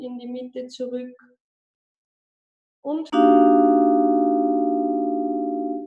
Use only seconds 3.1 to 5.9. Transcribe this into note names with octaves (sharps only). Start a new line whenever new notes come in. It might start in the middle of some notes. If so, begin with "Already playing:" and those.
A#3 D4 D#4 F#4 G4 F5